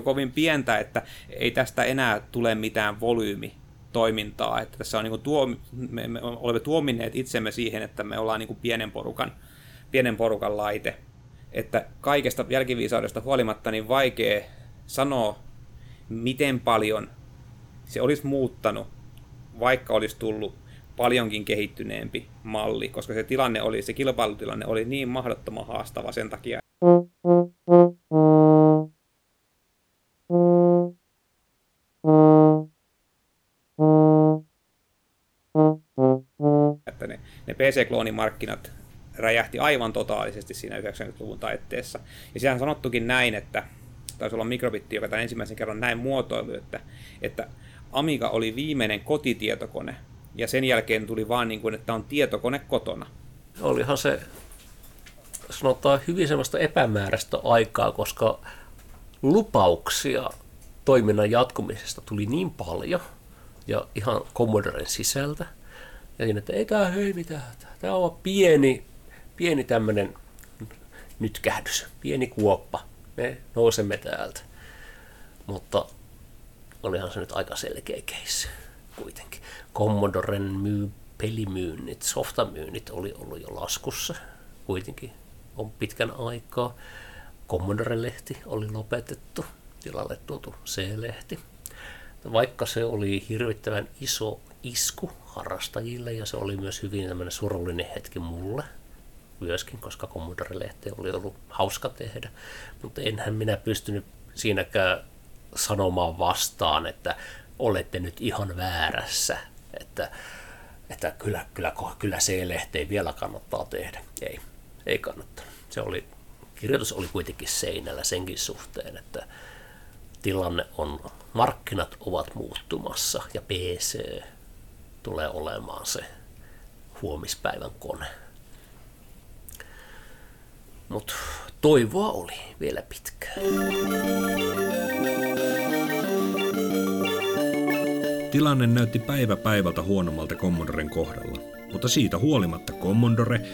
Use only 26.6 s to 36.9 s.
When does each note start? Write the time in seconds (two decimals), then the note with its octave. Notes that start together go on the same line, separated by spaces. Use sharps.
26.82 F3
27.26 F3
27.69 F3
28.13 D#3
30.31 F3
32.06 D#3
33.80 D#3
35.55 D#3
35.98 C3
36.41 D3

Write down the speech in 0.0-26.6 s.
kovin pientä, että ei tästä enää tule mitään volyymi toimintaa, että tässä on niin kuin tuo, me, me olemme tuomineet itsemme siihen, että me ollaan niin kuin pienen porukan, pienen porukan laite että kaikesta jälkiviisaudesta huolimatta niin vaikea sanoa, miten paljon se olisi muuttanut, vaikka olisi tullut paljonkin kehittyneempi malli, koska se tilanne oli, se kilpailutilanne oli niin mahdottoman haastava sen takia,